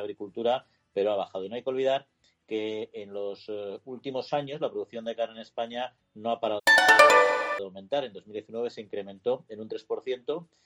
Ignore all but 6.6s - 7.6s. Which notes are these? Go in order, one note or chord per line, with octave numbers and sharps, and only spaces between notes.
A5
F#5
A4
D5
B4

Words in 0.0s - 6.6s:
Agricultura, pero ha bajado. Y no hay que olvidar que en los eh, últimos años la producción de carne en España no ha parado